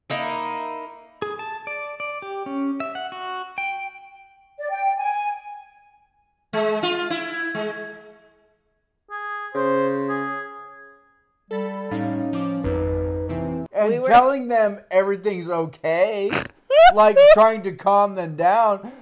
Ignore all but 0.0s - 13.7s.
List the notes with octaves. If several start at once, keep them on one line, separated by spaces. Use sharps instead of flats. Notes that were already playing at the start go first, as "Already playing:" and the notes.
A#3 D#4 E4
G#4
A5
D5
D5
G4
C#4
E5
F#5
F#4
G5
D5
G5
G#5
G#3
F4
E4
G#3
G#4
C#3 C5
G#4
G3 A4 B5 A6
A2 G3 C#4 D#4 F5
F3 D6
G#1 F2 D#4 B4
A#1 C3 E3 C4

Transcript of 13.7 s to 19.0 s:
and we were, telling them everything's okay. like trying to calm them down.